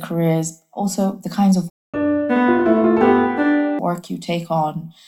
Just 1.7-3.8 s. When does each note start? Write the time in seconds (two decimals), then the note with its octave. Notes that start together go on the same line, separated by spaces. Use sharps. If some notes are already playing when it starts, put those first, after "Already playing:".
1.94 D4
2.30 B3
2.48 F4
2.59 F4
2.66 A3 E4
2.84 F4
2.97 A4
3.01 B3 G4
3.38 D4